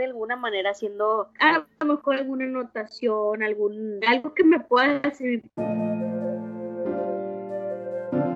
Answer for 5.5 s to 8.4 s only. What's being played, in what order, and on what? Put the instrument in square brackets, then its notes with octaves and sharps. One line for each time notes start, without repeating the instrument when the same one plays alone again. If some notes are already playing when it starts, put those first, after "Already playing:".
[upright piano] A#2 F3 A3 [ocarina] D#5
[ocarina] D#5
C5
D5
C5
[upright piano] G3 D4 F4
[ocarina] D5
C5
C5
[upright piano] D3 F3 C4 F4 [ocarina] D5